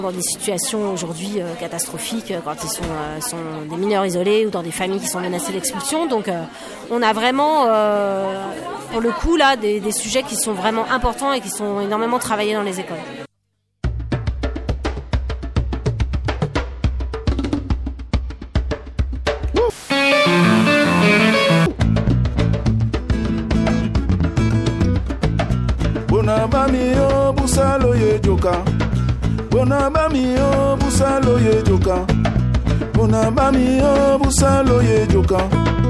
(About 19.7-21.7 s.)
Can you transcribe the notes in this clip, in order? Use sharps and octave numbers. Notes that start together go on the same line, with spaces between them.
C#4
D5
F3
A2
D4
F2
G#3
A3
C#5
E3